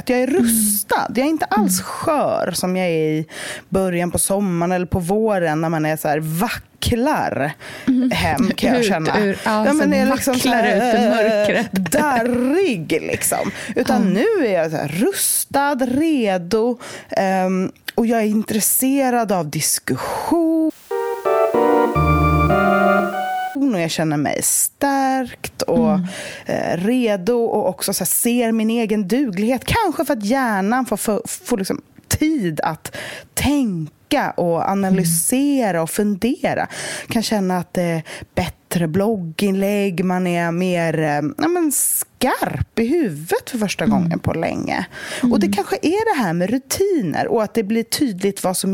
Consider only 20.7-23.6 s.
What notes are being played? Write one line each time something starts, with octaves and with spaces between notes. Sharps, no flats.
G4 A#4
F#4 G4 A4 D5 E5
A#3 D4 F4 F#4 A#4 B4
D#2 D3 F4 D6
G3 F4 F#4 D5 D#5 F5
F#5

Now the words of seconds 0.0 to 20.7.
Att jag är rustad. Jag är inte alls Mm. skör som jag är i början på sommaren eller på våren när man är så här vacklar hem kan jag Ut känna. ur- ja, men så är liksom så här, ut i mörkret. Darrig liksom. Utan nu är jag så här rustad, redo. ehm, och jag är intresserad av diskussion